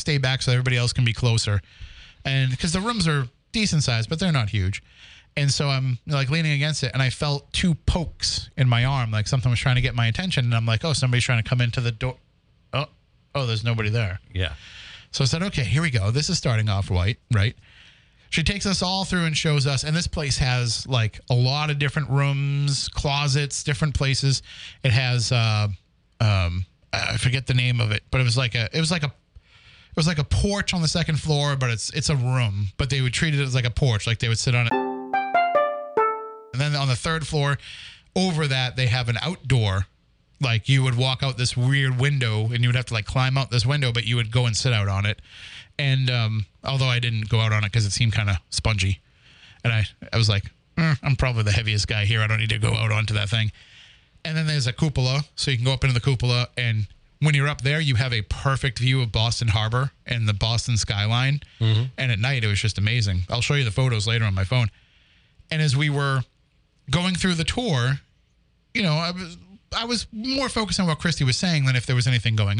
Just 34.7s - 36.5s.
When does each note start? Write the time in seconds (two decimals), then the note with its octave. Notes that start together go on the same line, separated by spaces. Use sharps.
34.71 C4 G4 A5
35.14 G5
35.35 F5
35.55 D5
35.97 A4